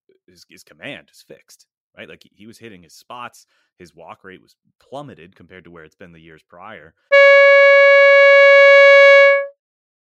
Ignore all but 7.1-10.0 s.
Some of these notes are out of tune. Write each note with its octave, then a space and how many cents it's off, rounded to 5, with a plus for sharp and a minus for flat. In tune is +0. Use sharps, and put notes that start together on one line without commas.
C#5 +15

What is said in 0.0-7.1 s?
his, his command is fixed right like he was hitting his spots his walk rate was plummeted compared to where it's been the years prior